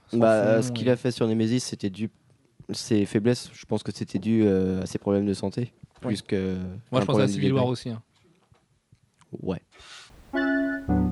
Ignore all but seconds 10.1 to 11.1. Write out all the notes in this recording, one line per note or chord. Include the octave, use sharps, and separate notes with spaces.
C#4 F4 E5 F#6 A6
D#2 A2 F#3 B3 D4